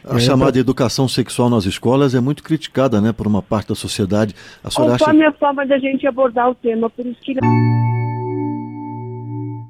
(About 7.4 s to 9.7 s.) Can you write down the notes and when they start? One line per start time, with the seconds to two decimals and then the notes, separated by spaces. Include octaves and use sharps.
7.41 A#2 D4 F#4 A5 C#7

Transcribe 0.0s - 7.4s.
A chamada educação sexual nas escolas é muito criticada, né, por uma parte da sociedade. A senhora acha Conforme a forma da gente abordar o tema, por isso que ele